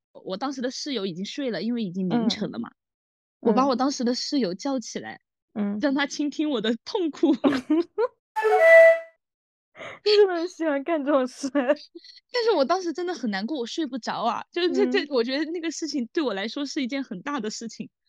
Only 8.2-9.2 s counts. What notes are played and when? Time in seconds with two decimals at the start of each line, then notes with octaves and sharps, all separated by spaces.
8.36 A5
8.43 A4
8.51 F#5
8.58 E5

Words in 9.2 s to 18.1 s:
你真的很喜欢干这种事， 但是我当时真的很难过，我睡不着啊。就是这这，我觉得那个事情对我来说是一件很大的事情。